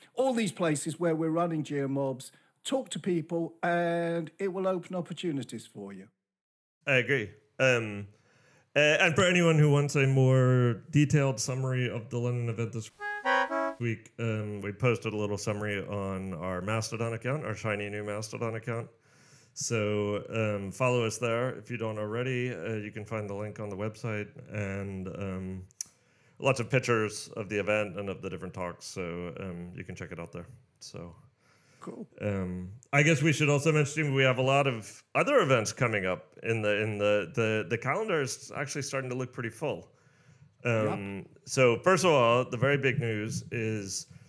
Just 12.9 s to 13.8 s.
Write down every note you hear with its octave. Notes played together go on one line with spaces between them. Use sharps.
G#4
C4 B4 C#5 G5 A#5 B5
C#4 E4